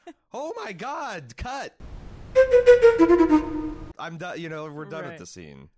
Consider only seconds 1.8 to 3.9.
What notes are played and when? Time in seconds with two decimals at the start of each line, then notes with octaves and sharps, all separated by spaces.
2.36 C5
2.52 B4
2.67 B4
2.82 A#4
2.99 E4
3.09 F4
3.19 E4
3.29 D#4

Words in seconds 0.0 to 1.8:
oh my god, cut.